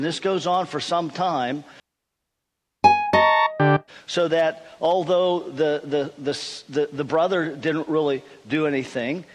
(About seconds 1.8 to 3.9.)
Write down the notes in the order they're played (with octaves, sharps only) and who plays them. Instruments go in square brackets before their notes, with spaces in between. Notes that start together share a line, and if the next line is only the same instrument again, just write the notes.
[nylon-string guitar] G#5
[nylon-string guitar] D#5 [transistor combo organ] A5 A#5 C#6
[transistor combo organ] D3 G4